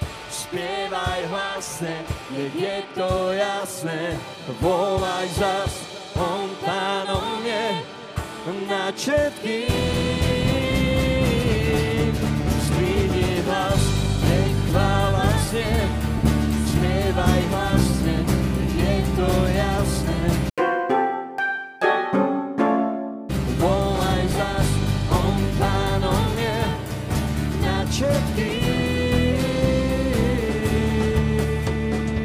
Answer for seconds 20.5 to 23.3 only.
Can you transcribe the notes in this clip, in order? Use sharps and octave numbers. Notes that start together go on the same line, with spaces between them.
F4 F#4 B4 C5
C4 G4 A4
G5
F#4 G4 A4 D5 D#5 G#5
G3 C4 C#4 A4
A3 C#4 F4 A4 C#5 D5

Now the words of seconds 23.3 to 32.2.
volaj zas, on pánom je na všetkých.